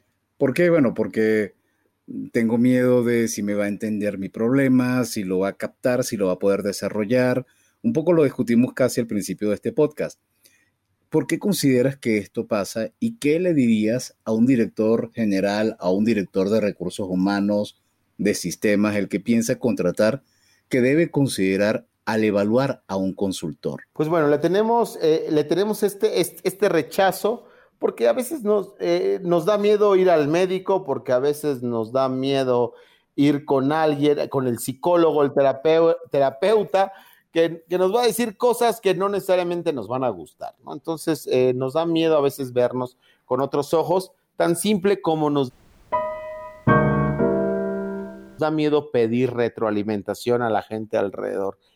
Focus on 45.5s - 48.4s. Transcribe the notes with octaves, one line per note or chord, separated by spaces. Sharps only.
D#5 B5
C#2 D3 A#4 D#5 C#6 G6
G3 E4 A#4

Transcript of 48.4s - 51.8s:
da miedo pedir retroalimentación a la gente alrededor.